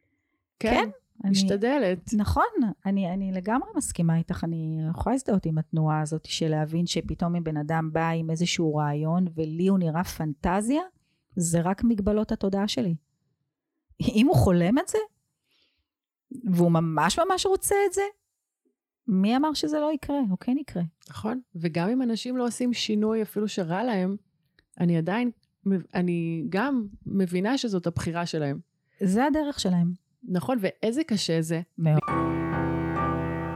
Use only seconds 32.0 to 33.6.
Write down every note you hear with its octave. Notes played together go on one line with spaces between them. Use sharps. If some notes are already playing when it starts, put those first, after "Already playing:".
D6
E2 C3 E3 C#6
E2 C3 E3
E2 C3 E3 D6